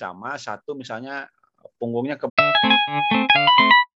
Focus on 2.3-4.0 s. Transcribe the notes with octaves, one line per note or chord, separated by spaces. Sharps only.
D3 E5
G#5
A3 C4
G#5
D3
A3 C4
G#5
D3 F5
B5
A3 C4 C6
B5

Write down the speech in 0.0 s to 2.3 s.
sama, satu misalnya punggungnya ke